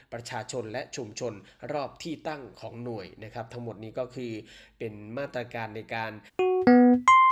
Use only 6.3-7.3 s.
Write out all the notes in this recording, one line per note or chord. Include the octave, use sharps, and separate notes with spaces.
F#4
B3
C6